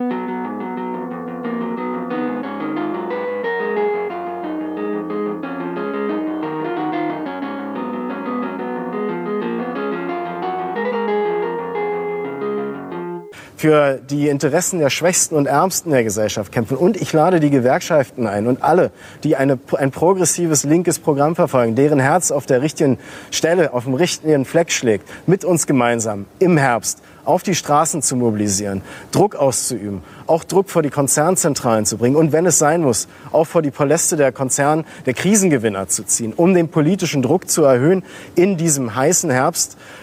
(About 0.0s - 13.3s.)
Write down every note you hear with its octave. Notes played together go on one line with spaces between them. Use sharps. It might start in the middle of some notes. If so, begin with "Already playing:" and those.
Already playing: B3
F#3
F#3
G#2
F#3
F#3
F2
F2
F2
F2 A#3
F#3
F#3 B3
F2
D#3 B3
G#2
G#2 C#4
D#3
G#2 F4
F#3
G#2 B4
G#2
F#2 A#4
G#3
F#2 G#4
F#2
F#2 F4
F#2
F#2 D#4
F#2
G#3
F2
G#3
F2
F2 C#4
F3
G#3 C#4
G#3
F#2 D#4
F#2
D#3 A#4
F#2 F4
D#3 F#4
D#3 F4
F#2 D#4
F#2 C#4
G#2 C#4
G#2
F#3 B3
F#3
G#2 C#4
G#2 B3
F#3 C#4
F#3 B3
F2
G#3
F3
G#3
F3 A#3
F2 B3
G#3 C#4
F3 C#4
F#2 F4
F3
F#2 F#4
F3
G#3 A#4
B4
G#3 A#4
F#2 G#4
F3
F2 A#4
F2
F2 G#4
F2
F2
C#3
G#3
C#3
F#2
F3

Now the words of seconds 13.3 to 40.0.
für die Interessen der Schwächsten und Ärmsten der Gesellschaft kämpfen. Und ich lade die Gewerkschaften ein und alle, die eine, ein progressives linkes Programm verfolgen, deren Herz auf der richtigen Stelle, auf dem richtigen Fleck schlägt, mit uns gemeinsam im Herbst auf die Straßen zu mobilisieren, Druck auszuüben, auch Druck vor die Konzernzentralen zu bringen und wenn es sein muss, auch vor die Paläste der Konzern der Krisengewinner zu ziehen, um den politischen Druck zu erhöhen in diesem heißen Herbst